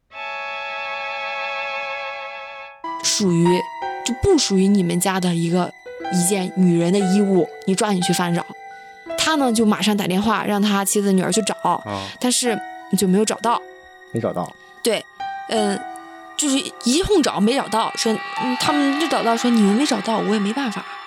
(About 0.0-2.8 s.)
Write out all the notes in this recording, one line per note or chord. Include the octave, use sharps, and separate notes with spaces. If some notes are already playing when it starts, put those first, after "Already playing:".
C#5 E5 G#5 A5 C#6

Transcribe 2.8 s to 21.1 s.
属于就不属于你们家的一个。”一件女人的衣物，你抓紧去翻找。他呢，就马上打电话让他妻子女儿去找，但是就没有找到，没找到。对，嗯，就是一通找没找到，说嗯，他们就找到，说你们没找到，我也没办法，